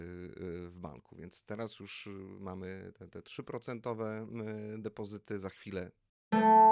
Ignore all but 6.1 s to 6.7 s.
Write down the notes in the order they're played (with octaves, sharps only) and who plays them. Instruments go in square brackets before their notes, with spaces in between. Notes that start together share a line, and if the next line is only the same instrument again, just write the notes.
[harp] A3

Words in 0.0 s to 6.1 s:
w banku. Więc teraz już mamy te, te 3% depozyty, za chwilę